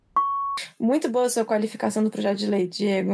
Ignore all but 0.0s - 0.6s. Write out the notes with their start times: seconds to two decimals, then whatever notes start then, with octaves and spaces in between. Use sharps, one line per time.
0.16 C#6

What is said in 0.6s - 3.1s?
Muito boa a sua qualificação do projeto de lei, Diego.